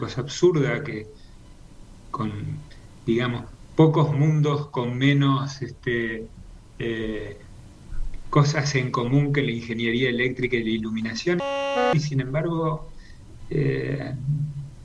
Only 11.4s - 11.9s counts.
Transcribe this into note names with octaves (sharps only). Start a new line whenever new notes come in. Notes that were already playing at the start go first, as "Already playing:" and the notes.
Already playing: C#4
B3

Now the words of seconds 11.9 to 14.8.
y sin embargo eh,